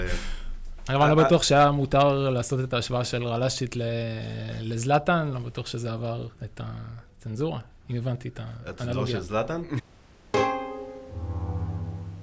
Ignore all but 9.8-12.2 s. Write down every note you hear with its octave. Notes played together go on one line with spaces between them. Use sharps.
C4 C#4 G#4 C5
E2 G2